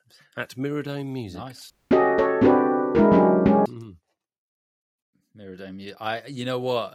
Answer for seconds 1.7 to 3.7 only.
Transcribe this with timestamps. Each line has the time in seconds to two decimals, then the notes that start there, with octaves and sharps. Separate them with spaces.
1.91 C#4 F#4 G4 A4 D#5
2.18 A4 C#5
2.42 C4 D4 F#4 G4 B4
2.95 G#3 D4 E4 A#4
3.12 F#3 C#4 D4 G4
3.46 G#3 C#4 G4